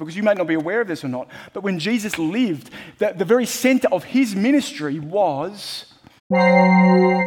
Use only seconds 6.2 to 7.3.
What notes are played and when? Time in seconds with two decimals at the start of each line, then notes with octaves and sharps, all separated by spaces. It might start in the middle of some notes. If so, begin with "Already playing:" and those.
6.30 F#3 C5 G5 A#5 C7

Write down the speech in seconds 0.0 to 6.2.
Because you may not be aware of this or not, but when Jesus lived, the, the very center of his ministry was